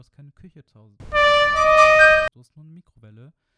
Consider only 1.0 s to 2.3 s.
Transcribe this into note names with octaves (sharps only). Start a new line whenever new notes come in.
D5
D#5 D6
D6
G6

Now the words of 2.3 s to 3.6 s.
Du hast nur eine Mikrowelle.